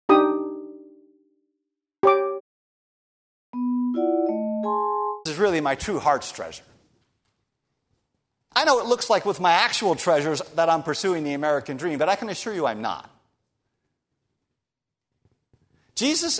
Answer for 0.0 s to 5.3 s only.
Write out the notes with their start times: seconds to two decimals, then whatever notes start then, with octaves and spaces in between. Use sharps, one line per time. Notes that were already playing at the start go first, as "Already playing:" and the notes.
0.09 D4 D#4 G4 D#6
2.03 G4 C#5 D6
3.53 B3
3.94 E4 F4 D5 F#5
4.26 A3 D#5
4.63 G#4 G#5 A5 C6